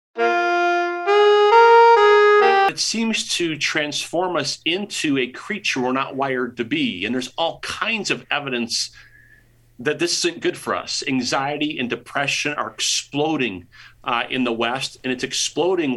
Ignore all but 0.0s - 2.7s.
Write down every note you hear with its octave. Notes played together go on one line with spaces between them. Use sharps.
A#3 F4
G#4
A#4
G#4
A#3 G4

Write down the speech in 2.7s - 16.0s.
it seems to transform us into a creature we're not wired to be. And there's all kinds of evidence that this isn't good for us. Anxiety and depression are exploding uh, in the West, and it's exploding